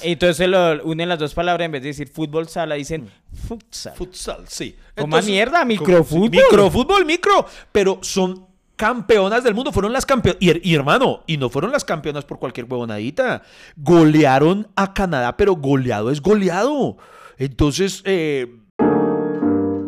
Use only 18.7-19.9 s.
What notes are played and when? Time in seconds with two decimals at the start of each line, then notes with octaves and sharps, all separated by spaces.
18.79 D3 F#3 A3 A#3 D#4 G#4
19.42 G2 A#3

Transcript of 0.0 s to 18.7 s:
Entonces lo unen las dos palabras en vez de decir fútbol sala, dicen futsal. Futsal, sí. Coma mierda, como- microfútbol. Microfútbol, micro. Pero son campeonas del mundo. Fueron las campeonas. Y, y, hermano, y no fueron las campeonas por cualquier huevonadita. Golearon a Canadá, pero goleado es goleado. Entonces, eh,